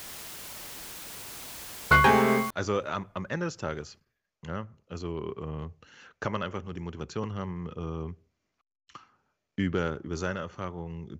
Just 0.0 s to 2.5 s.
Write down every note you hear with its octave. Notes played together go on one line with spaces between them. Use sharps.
D2 C#6 F#6 C7
C3 G#3 A3 G5 G#5 A#5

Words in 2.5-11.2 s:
Also am, am Ende des Tages, ja, also äh, kann man einfach nur die Motivation haben, äh, über, über seine Erfahrungen,